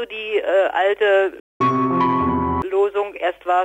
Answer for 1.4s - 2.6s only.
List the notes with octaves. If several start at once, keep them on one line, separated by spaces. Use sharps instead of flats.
C3 C#6
F3
B5
E2